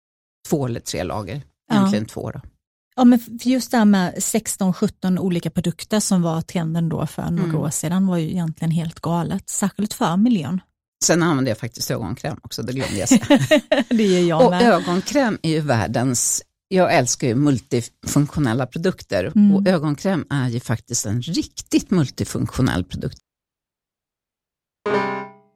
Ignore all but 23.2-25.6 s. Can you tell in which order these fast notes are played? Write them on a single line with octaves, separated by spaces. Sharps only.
G#3 C3 G3